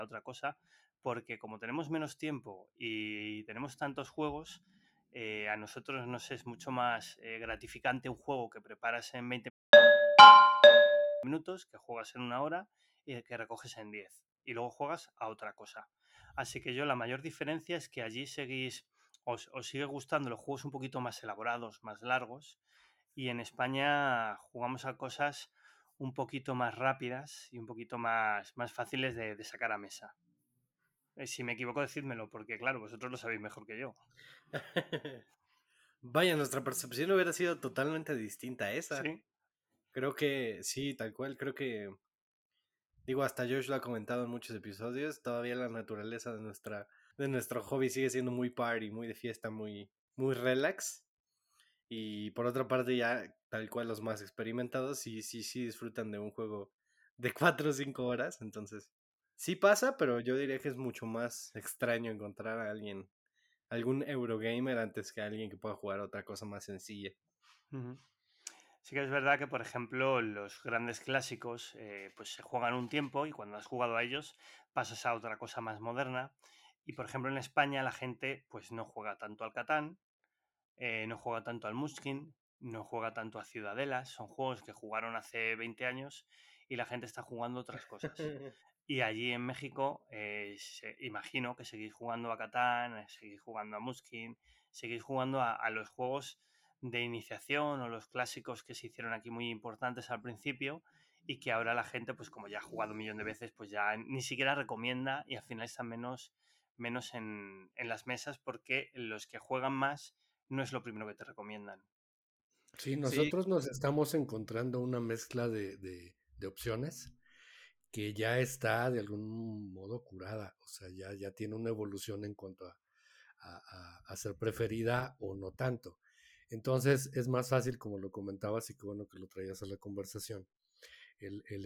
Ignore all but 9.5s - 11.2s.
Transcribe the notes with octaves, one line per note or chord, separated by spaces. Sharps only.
D5
G#5 C6 F6
D5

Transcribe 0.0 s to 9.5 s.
a otra cosa, porque como tenemos menos tiempo y tenemos tantos juegos, eh, a nosotros nos es mucho más eh, gratificante un juego que preparas en 20